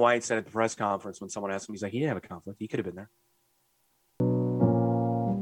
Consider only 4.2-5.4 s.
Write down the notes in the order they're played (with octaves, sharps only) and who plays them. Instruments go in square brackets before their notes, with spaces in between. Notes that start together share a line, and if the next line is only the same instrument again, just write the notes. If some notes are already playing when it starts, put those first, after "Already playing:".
Already playing: [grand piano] B2 F#3 B3 D4 B4
A#2 F3 A#3 C#4
G3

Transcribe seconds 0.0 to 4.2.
White said at the press conference when someone asked him, he's like, he didn't have a conflict. He could have been there.